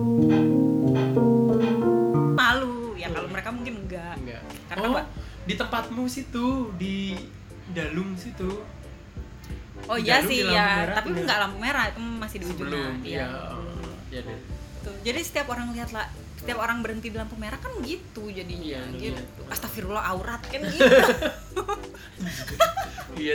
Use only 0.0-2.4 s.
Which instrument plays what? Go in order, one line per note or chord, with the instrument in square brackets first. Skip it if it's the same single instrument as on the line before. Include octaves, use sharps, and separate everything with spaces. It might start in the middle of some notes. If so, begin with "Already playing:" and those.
Already playing: [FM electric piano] A#2 [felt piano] A#3
[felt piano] D#3
C4
C3
A#3
A3
F4
[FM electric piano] D3